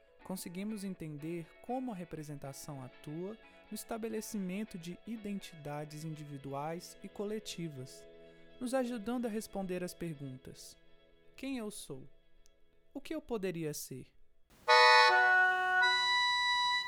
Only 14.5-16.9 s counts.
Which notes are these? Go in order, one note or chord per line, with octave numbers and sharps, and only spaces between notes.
B4 D#5 A5 B5 C#6 D#6
F#4
B5